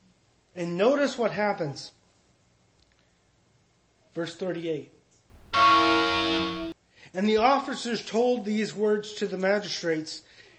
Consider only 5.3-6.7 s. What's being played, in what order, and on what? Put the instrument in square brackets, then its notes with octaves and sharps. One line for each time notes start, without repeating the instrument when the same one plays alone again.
[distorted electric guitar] F#2 [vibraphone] E4 E5 [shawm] A#4 [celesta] F5 C#6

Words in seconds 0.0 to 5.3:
And notice what happens. Verse 38.